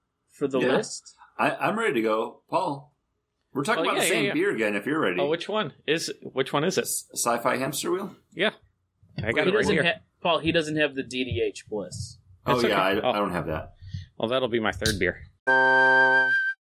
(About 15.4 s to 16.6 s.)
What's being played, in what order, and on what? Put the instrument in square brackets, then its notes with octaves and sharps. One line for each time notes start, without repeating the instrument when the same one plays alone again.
[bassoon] C3 [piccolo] G6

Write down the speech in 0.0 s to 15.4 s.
for the Yeah. list. I, I'm ready to go, Paul. We're talking Oh, about yeah, the same yeah, yeah. beer again. If you're ready, Oh, which one is which one is it? sci-fi hamster wheel. Yeah, I got He it right here. ha- Paul. He doesn't have the DDH Bliss. Oh That's yeah, okay. I, Oh. I don't have that. well, that'll be my third beer.